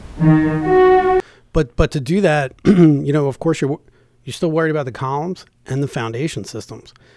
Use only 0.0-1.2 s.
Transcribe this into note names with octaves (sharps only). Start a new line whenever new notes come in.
D#3
F#4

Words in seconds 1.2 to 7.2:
But but to do that, you know, of course, you're you're still worried about the columns and the foundation systems.